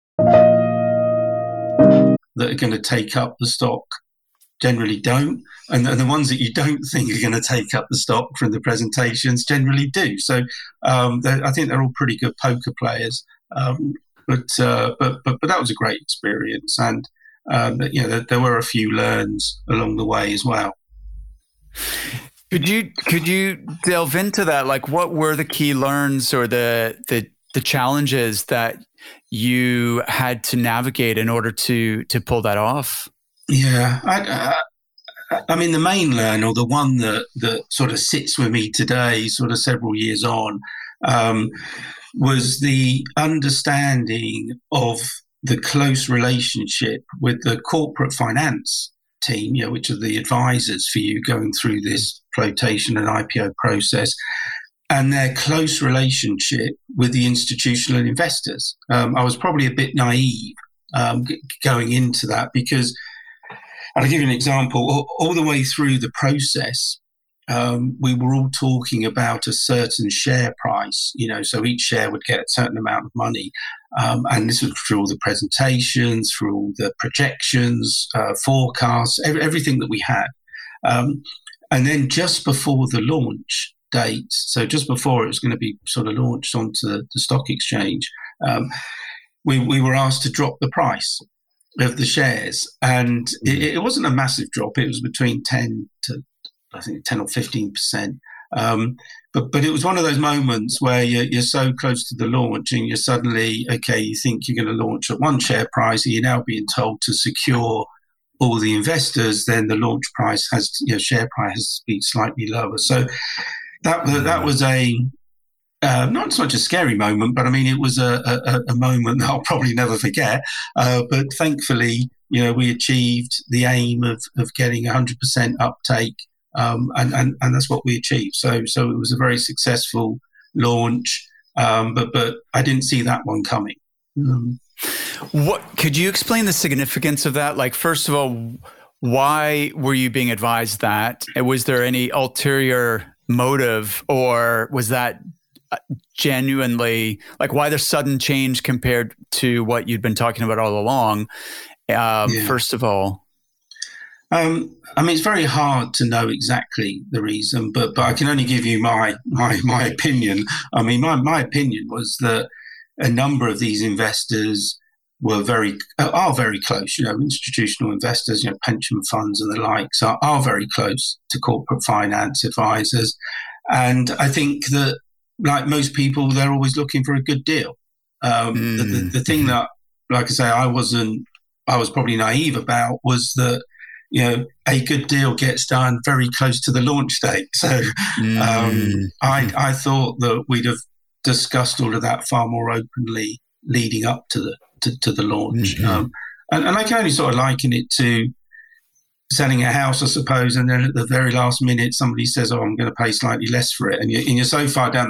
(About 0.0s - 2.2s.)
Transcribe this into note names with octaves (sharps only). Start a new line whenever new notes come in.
A#2 F3 D#5
F5
D#5
C3 D#3 G3 D#5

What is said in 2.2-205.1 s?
that are going to take up the stock generally don't. And the, the ones that you don't think are going to take up the stock from the presentations generally do. So um, I think they're all pretty good poker players. Um, but, uh, but, but, but that was a great experience. And um, you know, there, there were a few learns along the way as well. Could you could you delve into that? Like, what were the key learns or the the the challenges that you had to navigate in order to to pull that off? Yeah, I, I, I mean, the main learn or the one that that sort of sits with me today, sort of several years on, um, was the understanding of the close relationship with the corporate finance team, you know, which are the advisors for you going through this flotation and IPO process, and their close relationship with the institutional investors. Um, I was probably a bit naive um, g- going into that because I'll give you an example. All, all, the way through the process, um, we were all talking about a certain share price, you know, so each share would get a certain amount of money. Um, and this was through all the presentations, through all the projections, uh, forecasts, every, everything that we had. Um, and then just before the launch date, so just before it was going to be sort of launched onto the, the stock exchange, um, we, we were asked to drop the price of the shares. And it, mm-hmm. it wasn't a massive drop, it was between 10 to I think 10 or 15%. Um, but but it was one of those moments where you're, you're, so close to the launch and you're suddenly okay you think you're going to launch at one share price and you're now being told to secure all the investors then the launch price has you know share price has been slightly lower so that that was a uh, not such a scary moment but I mean it was a, a, a moment that I'll probably never forget uh, but thankfully you know we achieved the aim of, of getting 100% uptake um, and, and and that's what we achieved. So so it was a very successful launch, um, but but I didn't see that one coming. Um, what could you explain the significance of that? Like, first of all, why were you being advised that? Was there any ulterior motive, or was that uh, genuinely like why the sudden change compared to what you'd been talking about all along? Um, yeah. First of all, um, I mean, it's very hard to know exactly the reason, but but I can only give you my my my opinion. I mean, my my opinion was that a number of these investors were very are very close. You know, institutional investors, you know, pension funds and the likes are, are very close to corporate finance advisors, and I think that like most people, they're always looking for a good deal. Um, mm. the, the, the thing that, like I say, I wasn't, I was probably naive about was that you know, a good deal gets done very close to the launch date. So mm. um, I, I thought that we'd have discussed all of that far more openly leading up to the to, to the launch. Mm-hmm. Um, and, and, I can only sort of liken it to selling a house, I suppose, and then at the very last minute somebody says, "Oh, I'm going to pay slightly less for it," and you're, and you're so far down